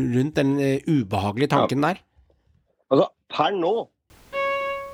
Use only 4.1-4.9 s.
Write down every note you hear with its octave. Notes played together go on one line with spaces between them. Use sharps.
C#5